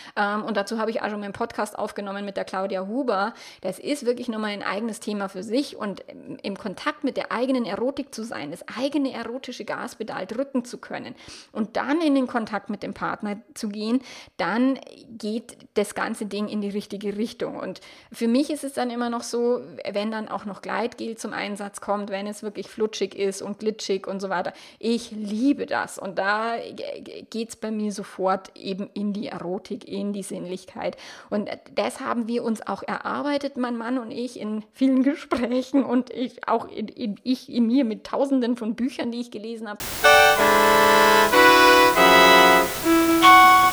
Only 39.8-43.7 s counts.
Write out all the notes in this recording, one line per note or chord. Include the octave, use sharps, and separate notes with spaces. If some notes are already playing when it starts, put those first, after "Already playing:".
A4 D5 F#5 G5
G#3 D4 E4 A4 C5 B5
D4 E4 F#4 B4
F#2 F3 G#4 E5 F#5 B5
E4
F#5 C#6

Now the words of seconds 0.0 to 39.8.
Ähm, und dazu habe ich auch schon meinen Podcast aufgenommen mit der Claudia Huber. Das ist wirklich nochmal ein eigenes Thema für sich und im Kontakt mit der eigenen Erotik zu sein, das eigene erotische Gaspedal drücken zu können und dann in den Kontakt mit dem Partner zu gehen, dann geht das ganze Ding in die richtige Richtung. Und für mich ist es dann immer noch so, wenn dann auch noch Gleitgel zum Einsatz kommt, wenn es wirklich flutschig ist und glitschig und so weiter. Ich liebe das. Und da geht es bei mir sofort eben in die Erotik, in die Sinnlichkeit. Und das haben wir uns auch erarbeitet, mein Mann und ich, in vielen Gesprächen und ich auch in, in, ich in mir mit tausenden von Büchern, die ich gelesen habe